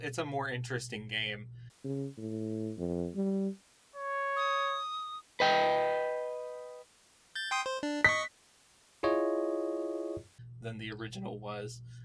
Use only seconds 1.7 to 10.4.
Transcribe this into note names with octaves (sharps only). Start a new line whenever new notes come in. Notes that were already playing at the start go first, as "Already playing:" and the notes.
C#3
A2
F2
G3
C#5
D#6
B4 D#5 G5
G6 A6
G5 C6 D#6
C5
D4
D#5 C#6 B6
E4 F4 G#4 C#5 D#5